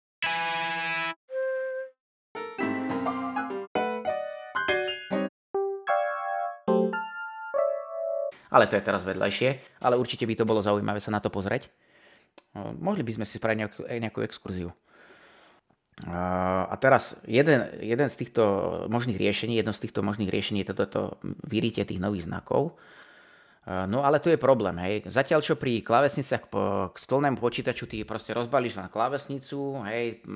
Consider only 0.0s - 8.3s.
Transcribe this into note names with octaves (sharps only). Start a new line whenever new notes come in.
E4 G#5
C5
A4 A#4
G#2 A3 C4 E4 G4 B6 E7
B1 F#2
F5 C6 D6
G#5 E6 F#6
G3
A3 B4 F#5
D5 D#5 F#5
C6 F#6 G6
F#4 D5 G#6 C7 D#7 G7
F7
G3 C4 D#4 C#5 D#5
G4
D5 F5 G5 C#6 E6 G#6
F#3 A3 G4 A4 C5
A5 F6
C#5 D5 E5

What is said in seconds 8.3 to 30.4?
ale to je teraz vedľajšie, ale určite by to bolo zaujímavé sa na to pozrieť. Uh, mohli by sme si spraviť nejakú, nejakú exkurziu. A teraz jeden, jeden z týchto možných riešení, jedno z týchto možných riešení je toto vyrítie tých nových znakov. No ale tu je problém, hej. Zatiaľ čo pri klávesniciach k stolnému počítaču ty proste rozbalíš na klávesnicu, hej,